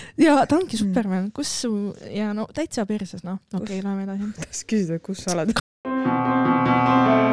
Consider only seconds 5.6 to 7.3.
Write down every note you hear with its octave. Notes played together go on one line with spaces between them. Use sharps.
C4
B2
C4
B2
B2
C4
A3